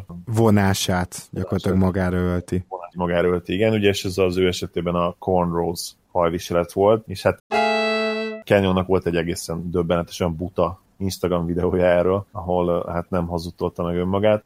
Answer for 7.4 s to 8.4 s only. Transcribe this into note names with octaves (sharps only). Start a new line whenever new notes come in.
A3 G#4 E5 F5 G#5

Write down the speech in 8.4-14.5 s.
Canyonnak volt egy egészen döbbenetesen buta Instagram videója erről, ahol hát nem hazudtolta meg önmagát,